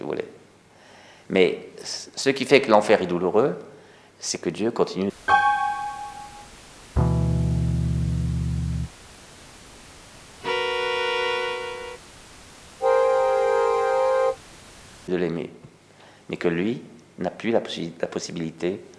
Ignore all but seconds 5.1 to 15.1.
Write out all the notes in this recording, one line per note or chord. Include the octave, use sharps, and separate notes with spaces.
G5 G#5 C#6 G6
D2 B2 E3
F#4 A#4 B4
G#4 A#4 C5 G5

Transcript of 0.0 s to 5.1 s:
vous voulez. Mais ce qui fait que l'enfer est douloureux, c'est que Dieu continue